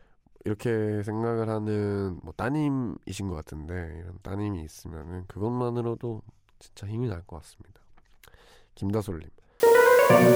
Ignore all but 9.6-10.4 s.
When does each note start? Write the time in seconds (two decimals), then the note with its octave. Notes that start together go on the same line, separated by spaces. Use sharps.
9.63 A#4
9.75 B4
9.86 C5
9.99 C#5
10.10 B2 F#3 A#3 D5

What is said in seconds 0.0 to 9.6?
이렇게 생각을 하는 뭐 따님이신 것 같은데 이런 따님이 있으면은 그것만으로도 진짜 힘이 날 것 같습니다. 김다솔님